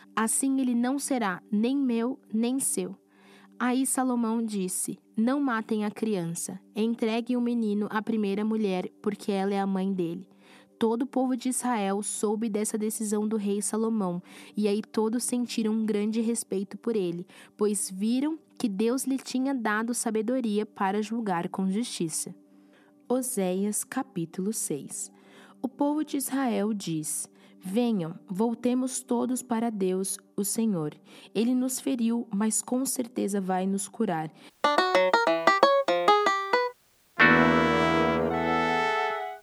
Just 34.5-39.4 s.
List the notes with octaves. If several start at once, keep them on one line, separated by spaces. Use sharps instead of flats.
D4
F#4
F#3
A#4
E3
G4
C#5
F3
G#4
G4
B4
E2 D3 E3 A3 A#3 D4 E4 F#4
G#4 A4 E5 F#5